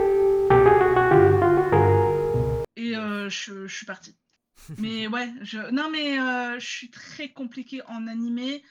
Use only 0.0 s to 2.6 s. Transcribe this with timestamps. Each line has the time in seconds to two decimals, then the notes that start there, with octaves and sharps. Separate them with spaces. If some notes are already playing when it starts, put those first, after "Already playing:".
Already playing: G4 A4
0.50 C2 B2 G4 A4
0.66 F#4 G#4
0.81 F#4
0.97 F#4
1.11 G2 D3 F4 G4
1.26 F#4
1.42 F4
1.57 F#4
1.72 G2 D3 G#4 A#4
2.34 C#2 B2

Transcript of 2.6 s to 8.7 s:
Et je, je suis partie. mais ouais, je... non, mais euh, je suis très compliquée en animé.